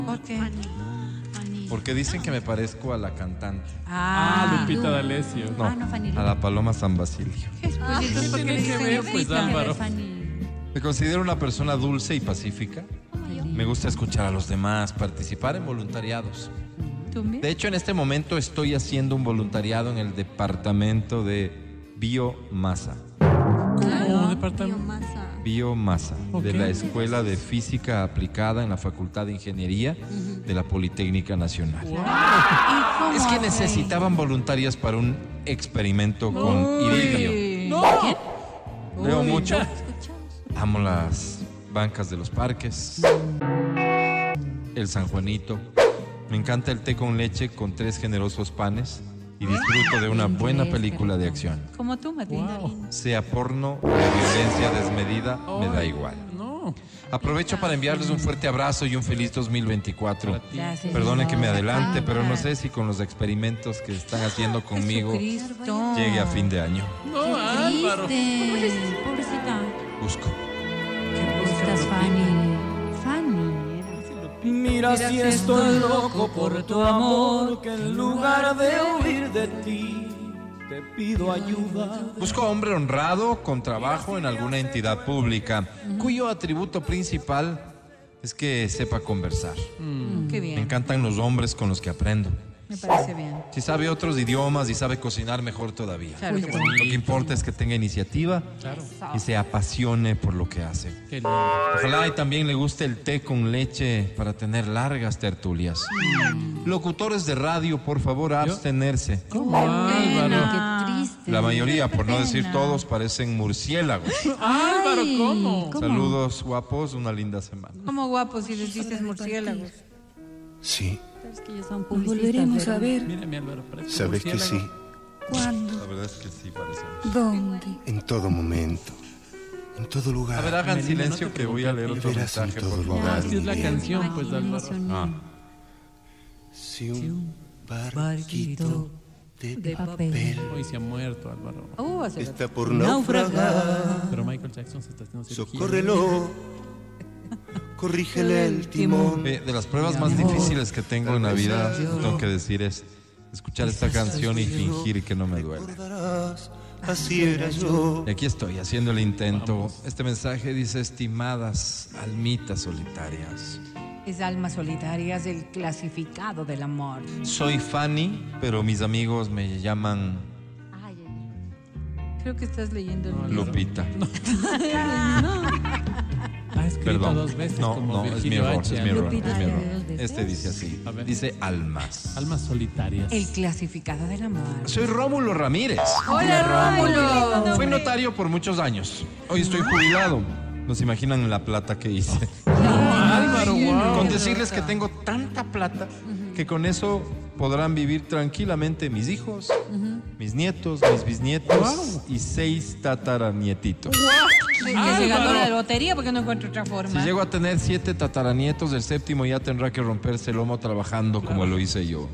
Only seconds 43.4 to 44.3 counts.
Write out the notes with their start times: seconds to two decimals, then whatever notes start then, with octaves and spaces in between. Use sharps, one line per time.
43.41 C#2 E3
43.77 F#4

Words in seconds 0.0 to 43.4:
¿Por qué? Porque dicen que me parezco a la cantante. Ah, Ah, Lupita D'Alessio. No, Ah, no, Fanny a la Paloma San Basilio. pues entonces, ¿por qué tiene que ver, pues, Álvaro. Fanny. Me considero una persona dulce y pacífica. Me gusta escuchar a los demás, participar en voluntariados. De hecho, en este momento estoy haciendo un voluntariado en el departamento de biomasa. ¿Cómo departamento? Biomasa. Biomasa, de la Escuela de Física Aplicada en la Facultad de Ingeniería de la Politécnica Nacional. Es que necesitaban voluntarias para un experimento con iridio. Leo mucho. Amo las bancas de los parques,